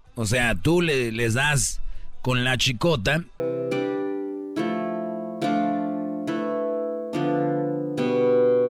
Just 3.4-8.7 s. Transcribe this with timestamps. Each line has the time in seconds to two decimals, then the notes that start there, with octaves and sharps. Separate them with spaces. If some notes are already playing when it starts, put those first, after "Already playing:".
Already playing: C3 E3 G3 C4
3.71 G3 D4 G4 D5
4.56 F3 A3 E4
5.42 F3 A3 D4 F4
6.27 A3 E4 B4
7.13 D3 F3 B3 D4
7.97 B2 G3 B3